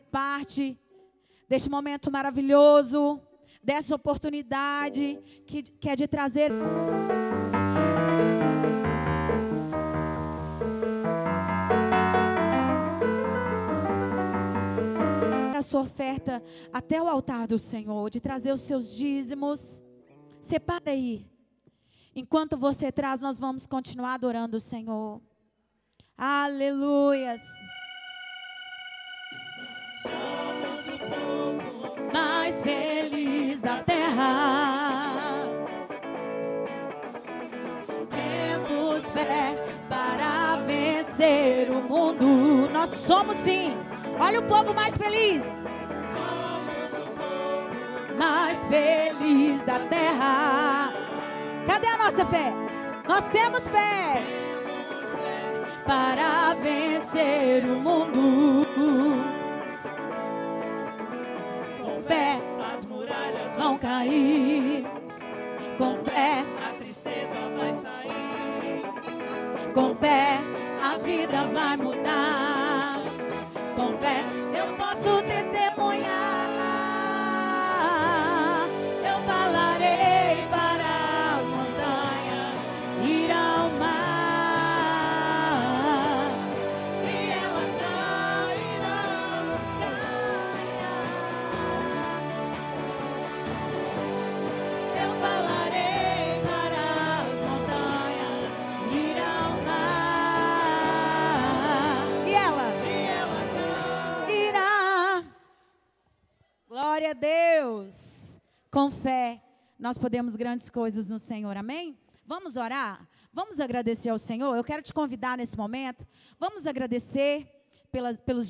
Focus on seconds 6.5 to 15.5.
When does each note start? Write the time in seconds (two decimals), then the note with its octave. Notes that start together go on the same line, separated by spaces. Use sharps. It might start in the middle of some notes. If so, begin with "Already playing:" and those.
Already playing: A3
6.60 E3 D#4
6.76 E4
6.88 A3 G4
7.09 A3 F#4
7.31 G2
7.53 G2
7.76 E3 D#4
7.96 E3
8.08 E4
8.19 A3
8.41 D#3 C4
8.63 A3
8.84 D#2
9.06 D#2
9.29 A3
9.51 D#3
9.72 D#2 D#4
9.94 D#2
10.16 D#2
10.38 D#2
10.61 A3
10.82 A3
11.04 E3 E4
11.26 F#2
11.48 F#2
11.70 A3 F#4
11.92 F#2 F#4
12.14 A3 F#4
12.36 F#2 E4
12.52 C4
12.58 F#2
12.68 D#4
12.79 F#2
12.85 E4
13.01 A3 B4
13.18 C5
13.24 F#2
13.35 B4
13.46 F#2
13.51 A4
13.68 G2 D#4
13.85 G2 G4
14.01 B4
14.11 G2
14.18 F#4
14.33 G2
14.55 G2
14.78 A3
14.95 E4
15.00 G2 D#4
15.22 A3
15.32 C4